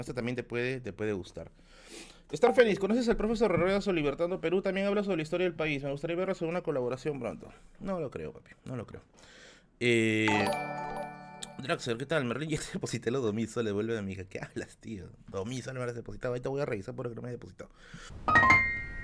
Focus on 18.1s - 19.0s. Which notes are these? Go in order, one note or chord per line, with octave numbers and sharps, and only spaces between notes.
D#6
A#6
C6
C7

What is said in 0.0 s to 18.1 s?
Esta también te puede, te puede gustar. Star Félix, ¿conoces al profesor Rerezo Libertando Perú? También habla sobre la historia del país. Me gustaría verlo sobre una colaboración pronto. No lo creo, papi, no lo creo. Eh... ¿qué tal? Merlin ya te deposité los 2000 soles, vuelve a mi hija. ¿Qué hablas, tío? 2000 soles me has depositado. Ahorita voy a revisar por lo que no me he depositado.